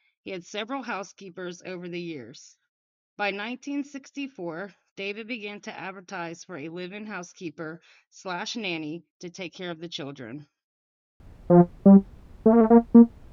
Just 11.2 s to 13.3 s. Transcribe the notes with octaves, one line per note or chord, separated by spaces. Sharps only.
F3
G3
A3
A#3
A3
A#3
A#3